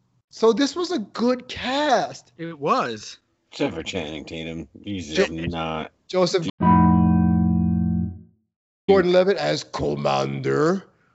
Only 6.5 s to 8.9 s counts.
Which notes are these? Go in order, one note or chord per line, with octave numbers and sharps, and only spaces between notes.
F2 A2 D#4 F#4 B5